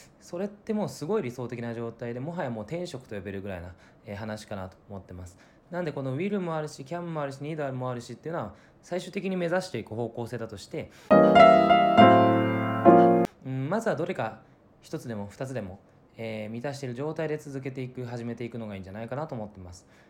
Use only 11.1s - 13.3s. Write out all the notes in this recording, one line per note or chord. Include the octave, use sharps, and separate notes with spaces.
E3 G3 A#3 C#4 D#5
F5
E5
F5
A2 F#3 A3 C4 E4 F5
F3 A#3 C#4 F4